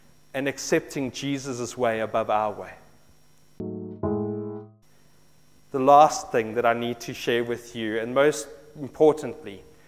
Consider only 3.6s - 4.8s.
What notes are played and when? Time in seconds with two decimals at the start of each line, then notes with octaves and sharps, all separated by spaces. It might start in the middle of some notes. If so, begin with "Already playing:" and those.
Already playing: G#2 F#3 A3
4.03 A2 G#3